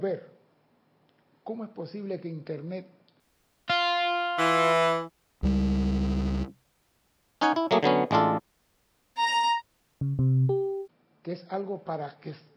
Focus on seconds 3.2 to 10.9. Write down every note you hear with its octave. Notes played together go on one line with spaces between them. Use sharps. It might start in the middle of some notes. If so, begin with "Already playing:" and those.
F4
E3
C#2 G3
C#4 D#4 C#5 F#5 G#5
E4
F#3 A3 A#3 G#4
D3 F#3 B3 C#4
A1 G#3 D4 F4 A4
A#5
C#3
C3
G4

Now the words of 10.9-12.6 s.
que es algo para que,